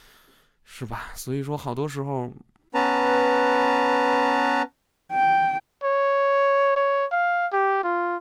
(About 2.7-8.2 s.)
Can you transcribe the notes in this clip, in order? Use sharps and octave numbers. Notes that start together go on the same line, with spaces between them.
B3 C#4 B4 A5 A#5
G5
C#5
C#5
F5
G4
F4